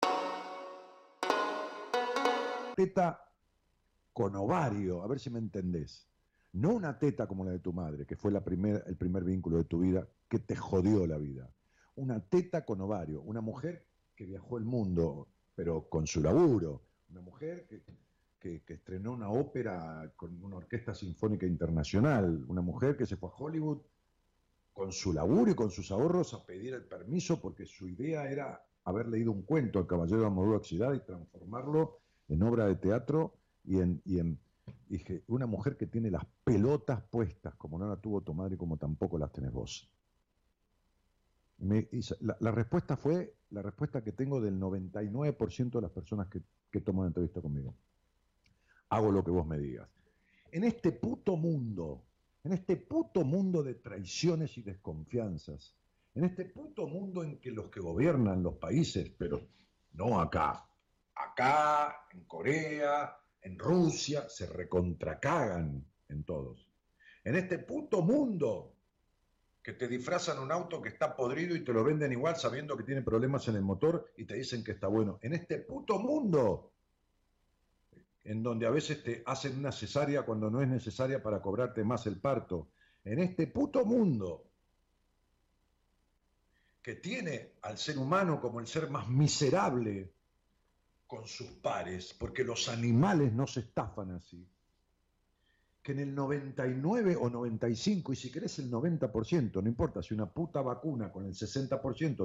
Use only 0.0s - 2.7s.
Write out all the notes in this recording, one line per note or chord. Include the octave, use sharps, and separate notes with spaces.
F#3
F#3
G#3
B3
C#4
B3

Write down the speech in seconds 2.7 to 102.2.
teta con ovario, a ver si me entendés. No una teta como la de tu madre, que fue la el primer vínculo de tu vida que te jodió la vida. Una teta con ovario, una mujer que viajó el mundo, pero con su laburo. Una mujer que, que- estrenó una ópera con una orquesta sinfónica internacional. Una mujer que se fue a Hollywood con su laburo y con sus ahorros a pedir el permiso porque su idea era haber leído un cuento, El Caballero de Amador Oxidada, y transformarlo en obra de teatro y en, y en dije, una mujer que tiene las pelotas puestas, como no la tuvo tu madre como tampoco las tenés vos. La, la respuesta fue la respuesta que tengo del 99% de las personas que, que toman entrevista conmigo. Hago lo que vos me digas. En este puto mundo, en este puto mundo de traiciones y desconfianzas, en este puto mundo en que los que gobiernan los países, pero no acá, acá, en Corea, en Rusia, se recontracagan en todos. En este puto mundo que te disfrazan un auto que está podrido y te lo venden igual sabiendo que tiene problemas en el motor y te dicen que está bueno. En este puto mundo en donde a veces te hacen una cesárea cuando no es necesaria para cobrarte más el parto, en este puto mundo que tiene al ser humano como el ser más miserable con sus pares, porque los animales no se estafan así, que en el 99 o 95, y si querés el 90%, no importa si una puta vacuna con el 60%